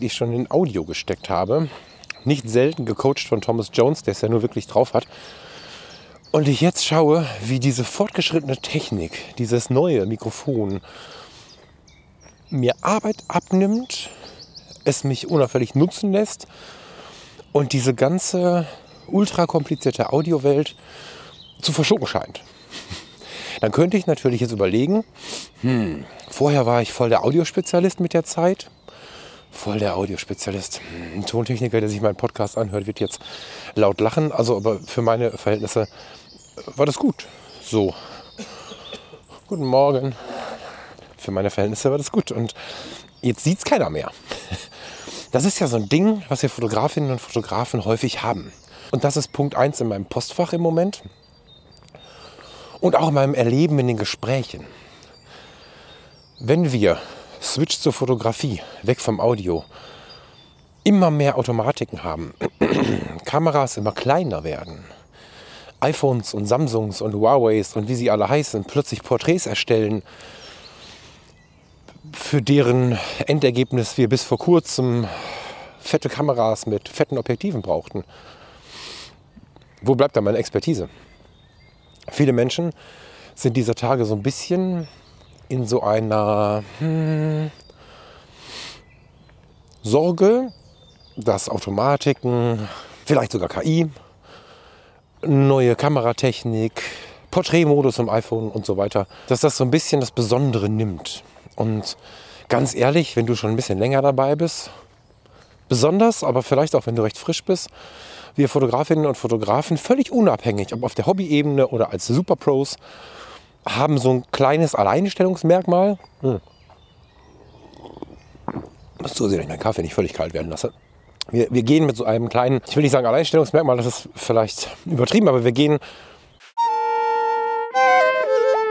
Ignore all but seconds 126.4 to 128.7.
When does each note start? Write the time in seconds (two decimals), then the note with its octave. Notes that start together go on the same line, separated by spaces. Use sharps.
126.58 A#5
126.68 A#4 A5
127.74 C5 G5
127.87 F#5
128.01 D#5
128.14 D#5
128.27 A4 C5
128.37 A#4
128.44 C5
128.55 A5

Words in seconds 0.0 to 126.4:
ich schon in Audio gesteckt habe, nicht selten gecoacht von Thomas Jones, der es ja nur wirklich drauf hat, und ich jetzt schaue, wie diese fortgeschrittene Technik, dieses neue Mikrofon mir Arbeit abnimmt, es mich unauffällig nutzen lässt und diese ganze ultra komplizierte Audiowelt zu verschlucken scheint. Dann könnte ich natürlich jetzt überlegen, hm, vorher war ich voll der Audiospezialist mit der Zeit, voll der Audiospezialist. Ein Tontechniker, der sich meinen Podcast anhört, wird jetzt laut lachen. Also, aber für meine Verhältnisse war das gut. So. Guten Morgen. Für meine Verhältnisse war das gut. Und jetzt sieht es keiner mehr. Das ist ja so ein Ding, was wir Fotografinnen und Fotografen häufig haben. Und das ist Punkt 1 in meinem Postfach im Moment. Und auch in meinem Erleben in den Gesprächen. Wenn wir Switch zur Fotografie, weg vom Audio, immer mehr Automatiken haben, Kameras immer kleiner werden, iPhones und Samsungs und Huaweis und wie sie alle heißen, plötzlich Porträts erstellen, für deren Endergebnis wir bis vor kurzem fette Kameras mit fetten Objektiven brauchten. Wo bleibt da meine Expertise? Viele Menschen sind dieser Tage so ein bisschen in so einer hm, Sorge, dass Automatiken, vielleicht sogar KI, neue Kameratechnik, Porträtmodus im iPhone und so weiter, dass das so ein bisschen das Besondere nimmt. Und ganz ehrlich, wenn du schon ein bisschen länger dabei bist, besonders, aber vielleicht auch wenn du recht frisch bist, wir Fotografinnen und Fotografen, völlig unabhängig, ob auf der Hobbyebene oder als Superpros, haben so ein kleines Alleinstellungsmerkmal. Hm. Muss zusehen, dass ich meinen Kaffee nicht völlig kalt werden lasse. Wir, wir gehen mit so einem kleinen, ich will nicht sagen Alleinstellungsmerkmal, das ist vielleicht übertrieben, aber wir gehen